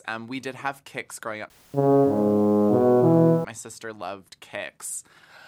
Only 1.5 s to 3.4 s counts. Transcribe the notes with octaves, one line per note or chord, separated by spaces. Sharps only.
C#3
G#2
B2
E3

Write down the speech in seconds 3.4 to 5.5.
My sister loved Kix.